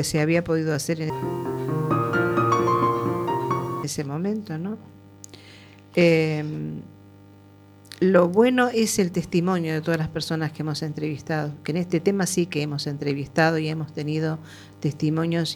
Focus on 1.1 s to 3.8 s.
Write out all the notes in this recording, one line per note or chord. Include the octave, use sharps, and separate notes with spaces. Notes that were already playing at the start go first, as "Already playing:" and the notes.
Already playing: C3 A#5
F3
C3
D#3
A#2 D#6
F3 F6
A#2 D#6
C#6
F3
C6
A#2 C6
F3
C3 A#5
F3 C#6